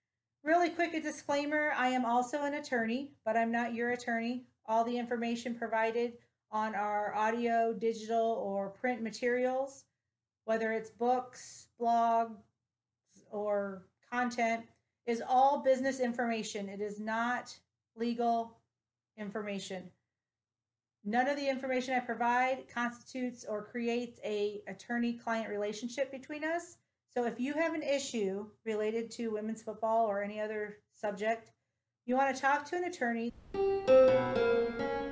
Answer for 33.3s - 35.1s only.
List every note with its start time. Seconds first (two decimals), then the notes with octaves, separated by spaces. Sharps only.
33.54 G4
33.88 C4
34.08 B2
34.35 A#3
34.79 C#4